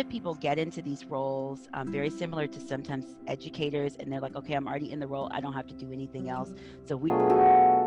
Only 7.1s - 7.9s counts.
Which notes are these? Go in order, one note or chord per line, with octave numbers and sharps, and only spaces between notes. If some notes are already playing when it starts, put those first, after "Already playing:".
Already playing: B2 F#3 A3 D4 F4 G#4
B4
F#4 A4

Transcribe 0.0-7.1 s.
of people get into these roles um, very similar to sometimes educators and they're like okay i'm already in the role i don't have to do anything else. So we